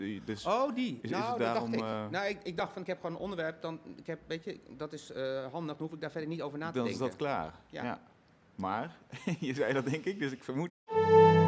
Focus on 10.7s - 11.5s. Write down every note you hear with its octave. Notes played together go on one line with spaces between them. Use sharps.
G2 E3 A4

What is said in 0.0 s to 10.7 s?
dus, Oh, die. is nou, het daarom, dacht ik. eh, Nou, ik, ik dacht van, ik heb gewoon een onderwerp, dan, ik heb, weet je, dat is eh, handig, dan hoef ik daar verder niet over na te dan is denken. dat klaar. Ja. Maar, je zei dat denk ik, dus ik vermoed